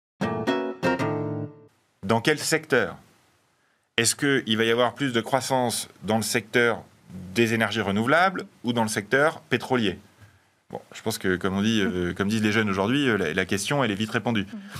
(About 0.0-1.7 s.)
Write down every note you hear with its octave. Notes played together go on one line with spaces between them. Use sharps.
E2 G2 A#2 A3 A#3
A#3 C#4 F#4 B4 E5
F2 F#3 C4 F4 A4 A#4
A2 D3 D#3